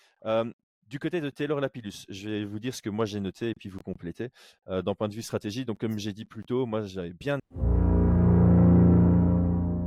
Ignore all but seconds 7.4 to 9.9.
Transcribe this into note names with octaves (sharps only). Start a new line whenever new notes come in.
A#1 F2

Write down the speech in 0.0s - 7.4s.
Euh, du côté de Taylor Lapillus, je vais vous dire ce que moi j'ai noté et puis vous complétez. Euh, D'un point de vue stratégie, donc comme j'ai dit plus tôt, moi j'avais bien